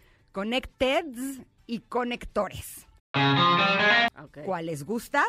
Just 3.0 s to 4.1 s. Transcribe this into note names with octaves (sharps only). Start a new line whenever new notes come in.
C#3
F3
G3
G#3
A#3